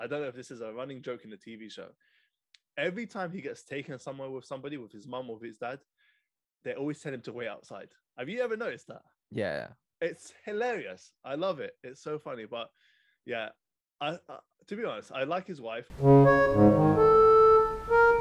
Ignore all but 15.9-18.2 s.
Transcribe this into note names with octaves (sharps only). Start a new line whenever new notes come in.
C#3
C#5
G#2
D#3
A4
A#4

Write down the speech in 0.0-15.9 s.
I don't know if this is a running joke in the TV show. Every time he gets taken somewhere with somebody, with his mum or with his dad, they always tell him to wait outside. Have you ever noticed that? Yeah, It's hilarious. I love it. It's so funny. But yeah, I, I to be honest, I like his wife.